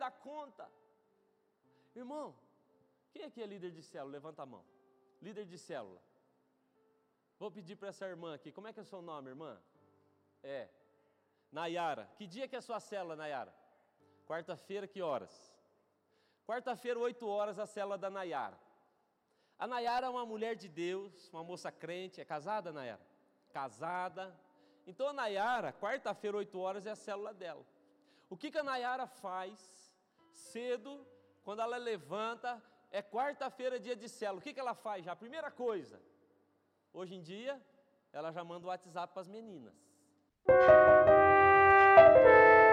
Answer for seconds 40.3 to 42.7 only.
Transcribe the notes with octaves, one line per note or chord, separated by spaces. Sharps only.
F#4 C5
D#5
D#5
G4 D#5
E5
D#5
C5
A4 B4